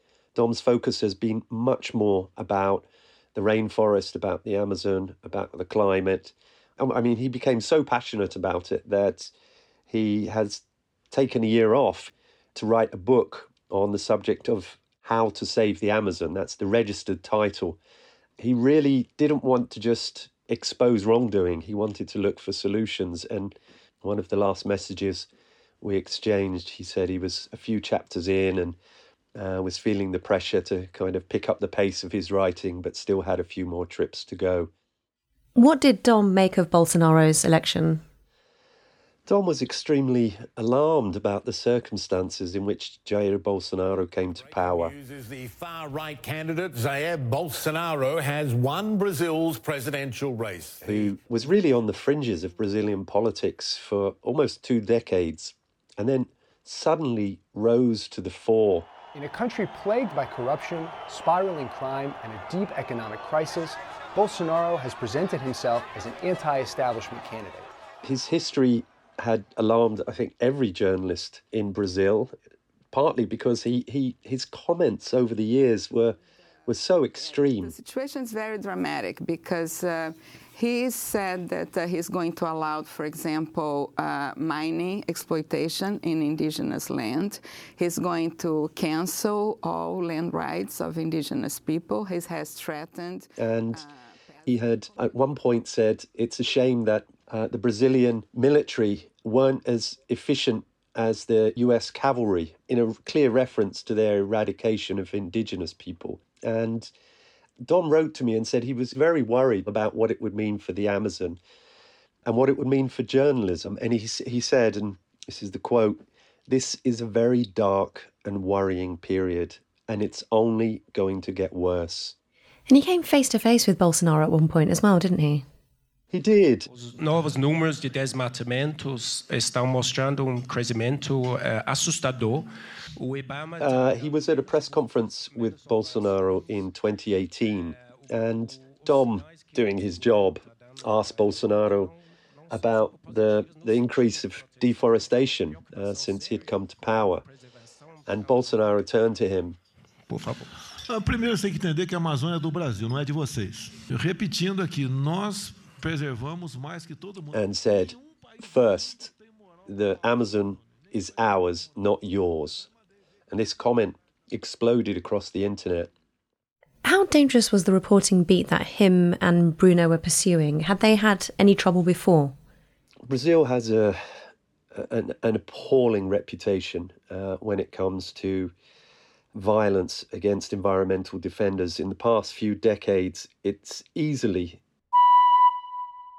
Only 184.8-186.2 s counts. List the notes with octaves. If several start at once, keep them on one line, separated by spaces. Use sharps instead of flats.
B5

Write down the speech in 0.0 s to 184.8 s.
Dom's focus has been much more about the rainforest, about the Amazon, about the climate. I mean, he became so passionate about it that he has taken a year off to write a book on the subject of how to Save the Amazon. That's the registered title. He really didn't want to just expose wrongdoing, he wanted to look for solutions. And one of the last messages we exchanged, he said he was a few chapters in and uh, was feeling the pressure to kind of pick up the pace of his writing, but still had a few more trips to go. What did Dom make of Bolsonaro's election? Dom was extremely alarmed about the circumstances in which Jair Bolsonaro came to power. the far-right candidate Jair Bolsonaro has won Brazil's presidential race. Who was really on the fringes of Brazilian politics for almost two decades, and then suddenly rose to the fore. In a country plagued by corruption, spiraling crime, and a deep economic crisis, Bolsonaro has presented himself as an anti-establishment candidate. His history had alarmed, I think, every journalist in Brazil, partly because he, he his comments over the years were was so extreme. The situation is very dramatic because uh, he said that uh, he's going to allow, for example, uh, mining exploitation in indigenous land. He's going to cancel all land rights of indigenous people. He has threatened. And uh, he had at one point said it's a shame that uh, the Brazilian military weren't as efficient as the US cavalry, in a clear reference to their eradication of indigenous people. And Dom wrote to me and said he was very worried about what it would mean for the Amazon and what it would mean for journalism. And he, he said, and this is the quote this is a very dark and worrying period, and it's only going to get worse. And he came face to face with Bolsonaro at one point as well, didn't he? He did. Os novos números de desmatamentos estão mostrando um crescimento uh, assustador. Uh, he was at a press conference with Bolsonaro in 2018, and Dom, doing his job, asked Bolsonaro about the, the increase of deforestation uh, since he'd come to power. And Bolsonaro turned to him. Por favor. Ah, primeiro você tem que entender que a Amazônia é do Brasil, não é de vocês. Repetindo aqui, nós preservamos mais que todo mundo. And said, first, the Amazon is ours, not yours. And this comment exploded across the internet. How dangerous was the reporting beat that him and Bruno were pursuing? Had they had any trouble before? Brazil has a an, an appalling reputation uh, when it comes to violence against environmental defenders. In the past few decades, it's easily